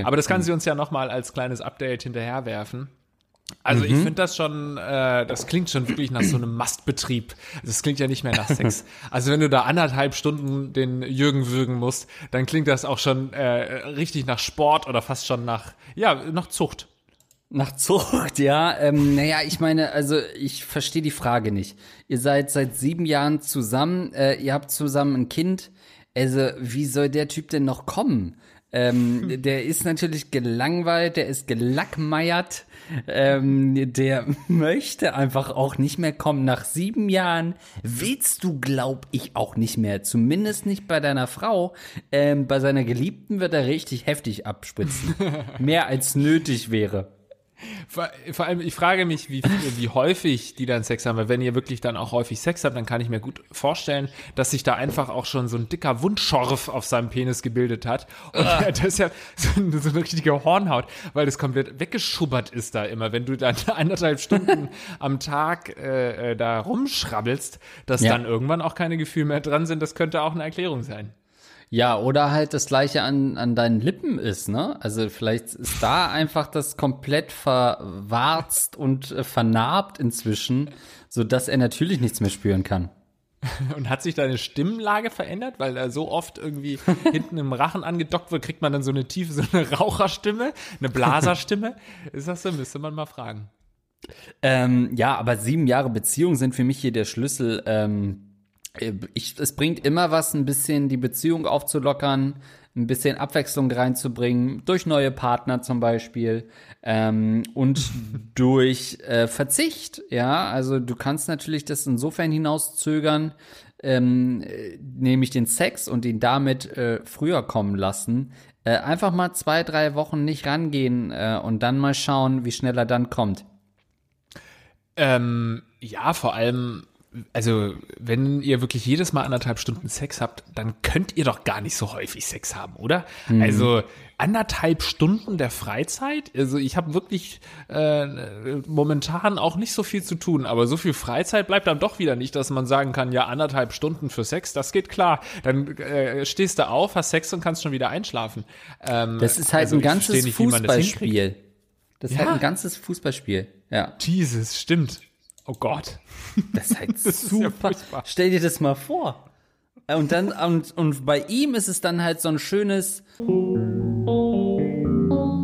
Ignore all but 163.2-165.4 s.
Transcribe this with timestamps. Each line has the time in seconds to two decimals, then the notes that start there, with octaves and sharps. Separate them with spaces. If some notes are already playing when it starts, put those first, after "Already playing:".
Already playing: A#3
163.28 F#3
163.55 A2
163.80 A1
164.07 A#3
164.33 G3
164.58 D3
164.85 F2
165.11 C#4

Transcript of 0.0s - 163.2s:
Aber das kann sie uns ja noch mal als kleines Update hinterherwerfen. Also ich finde das schon, äh, das klingt schon wirklich nach so einem Mastbetrieb. Das klingt ja nicht mehr nach Sex. Also wenn du da anderthalb Stunden den Jürgen würgen musst, dann klingt das auch schon äh, richtig nach Sport oder fast schon nach, ja, nach Zucht. Nach Zucht, ja. Ähm, naja, ich meine, also ich verstehe die Frage nicht. Ihr seid seit sieben Jahren zusammen, äh, ihr habt zusammen ein Kind. Also, wie soll der Typ denn noch kommen? Ähm, der ist natürlich gelangweilt, der ist gelackmeiert, ähm, der möchte einfach auch nicht mehr kommen. Nach sieben Jahren willst du, glaub ich, auch nicht mehr. Zumindest nicht bei deiner Frau. Ähm, bei seiner Geliebten wird er richtig heftig abspritzen. mehr als nötig wäre. Vor, vor allem, ich frage mich, wie, wie häufig die dann Sex haben, weil wenn ihr wirklich dann auch häufig Sex habt, dann kann ich mir gut vorstellen, dass sich da einfach auch schon so ein dicker Wundschorf auf seinem Penis gebildet hat. Und das ist ja so, eine- so eine richtige Hornhaut, weil das komplett weggeschubbert ist da immer. Wenn du dann eineinhalb Stunden am Tag äh, äh, da rumschrabbelst, dass Ja. dann irgendwann auch keine Gefühle mehr dran sind, das könnte auch eine Erklärung sein. Ja, oder halt das gleiche an, an deinen Lippen ist, ne? Also vielleicht ist da einfach das komplett verwarzt und äh, vernarbt inzwischen, so dass er natürlich nichts mehr spüren kann. Und hat sich deine Stimmlage verändert, weil er so oft irgendwie hinten im Rachen angedockt wird, kriegt man dann so eine tiefe, so eine Raucherstimme, eine Blaserstimme? Ist das so? Müsste man mal fragen. Ähm, ja, aber sieben Jahre Beziehung sind für mich hier der Schlüssel. Ähm, ich, es bringt immer was, ein bisschen die Beziehung aufzulockern, ein bisschen Abwechslung reinzubringen, durch neue Partner zum Beispiel ähm, und durch äh, Verzicht. Ja, also du kannst natürlich das insofern hinauszögern, ähm, äh, nämlich den Sex und ihn damit äh, früher kommen lassen. Äh, einfach mal zwei, drei Wochen nicht rangehen äh, und dann mal schauen, wie schnell er dann kommt. Ähm, ja, vor allem, also wenn ihr wirklich jedes Mal anderthalb Stunden Sex habt, dann könnt ihr doch gar nicht so häufig Sex haben, oder? Also anderthalb Stunden der Freizeit? Also ich habe wirklich äh, momentan auch nicht so viel zu tun, aber so viel Freizeit bleibt dann doch wieder nicht, dass man sagen kann, ja, anderthalb Stunden für Sex, das geht klar. Dann äh, stehst du auf, hast Sex und kannst schon wieder einschlafen. Ähm, Das ist halt also ein ganzes nicht, man das. Fußballspiel. Das ist Ja. halt ein ganzes Fußballspiel. Ja. Jesus, stimmt. Oh Gott. Das ist halt ist ja super. furchtbar. Stell dir das mal vor. Und dann, und, und bei ihm ist es dann halt so ein schönes,